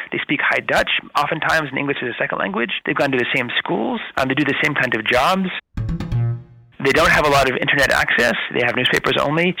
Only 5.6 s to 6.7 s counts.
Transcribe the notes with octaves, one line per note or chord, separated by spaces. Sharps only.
A2
E3
E3
A#2